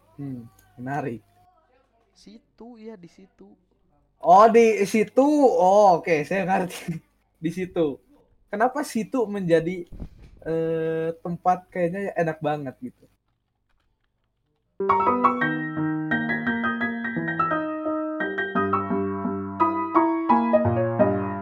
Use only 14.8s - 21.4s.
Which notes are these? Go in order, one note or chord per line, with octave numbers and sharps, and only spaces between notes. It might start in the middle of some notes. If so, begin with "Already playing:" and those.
Already playing: G3
A#5 C#6
E6
B3 B5 D#6
C#6 E6
D#3 G6 A#6
D#3
A#3 G6 A#6
G#6 B6
A#3 G6 A#6
D#6 G6
A#3 G#6 B6
G6 A#6
E3
G6 A#6
E6
D#4 D#6 G6
D#4
G3 G6 A#6
G6 A#6
G2 D#6 G6
C#6 E6
G2
G2
E4 B5 D#6
E4 A#5 C#6
A#3 G#5 B5
D#5
A#2
C#5
G2 D#5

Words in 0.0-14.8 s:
Hmm, menarik. situ iya di situ Oh, di situ. Oh, oke, saya ngerti. Di situ. Kenapa situ menjadi eh, tempat kayaknya enak banget gitu?